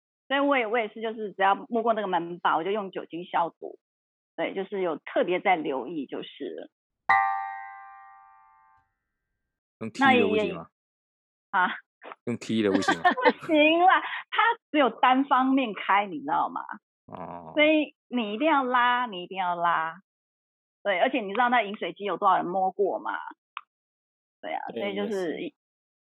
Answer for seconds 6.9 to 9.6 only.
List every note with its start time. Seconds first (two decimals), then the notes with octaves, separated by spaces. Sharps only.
7.09 G5 A5 C6 D6 A#6 B6